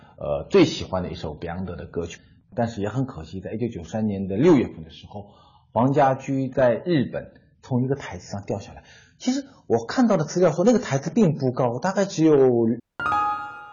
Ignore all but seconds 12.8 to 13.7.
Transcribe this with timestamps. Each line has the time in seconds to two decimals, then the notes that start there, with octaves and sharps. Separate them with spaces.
13.00 F6
13.06 D#6
13.12 G#5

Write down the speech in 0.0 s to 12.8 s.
呃最喜欢的一首 Beyond 的歌曲。但是也很可惜，在一九九三年的六月份的时候，黄家驹在日本从一个台子上掉下来。其实我看到的资料说，那个台子并不高，大概只有